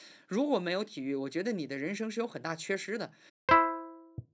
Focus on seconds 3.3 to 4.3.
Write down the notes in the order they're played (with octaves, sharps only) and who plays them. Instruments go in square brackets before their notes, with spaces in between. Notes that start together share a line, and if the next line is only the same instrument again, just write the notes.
[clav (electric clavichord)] E4 C5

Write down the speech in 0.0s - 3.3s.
如果没有体育，我觉得你的人生是有很大缺失的。